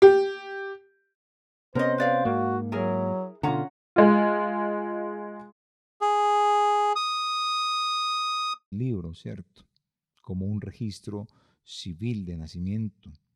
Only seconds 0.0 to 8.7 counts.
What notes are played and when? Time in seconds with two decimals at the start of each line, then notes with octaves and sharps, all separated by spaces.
0.02 G4
1.75 C3 B3 C#4 A#4 C5 D#5
1.98 B4 D5 F5
2.25 G#2 A#3 F#4
2.72 F#3 E4 G#4 A#4
3.43 B2 D3 C#4 F4 F#5 A#5
3.96 G#3 F4
6.01 G#4
6.95 D#6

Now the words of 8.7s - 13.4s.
libro, ¿cierto? Como un registro civil de nacimiento.